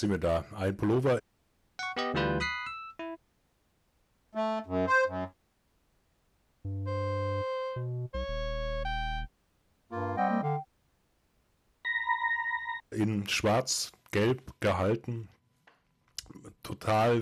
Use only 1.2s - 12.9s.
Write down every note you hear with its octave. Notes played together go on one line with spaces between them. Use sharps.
F#5 C#6
B3 G4 D#5
D2 E3 G3 F4 B4 G6
B5 D#6 F#6 B6 C7
E6
E4
A3
F#2
C5
F#2
G2
C5
B2
B1 C#5
D#1
G5
G2 A#3 F4
G3 C4 D#5 F#5 G5
A#3
D3 F5 G5
A#5 B5 A#6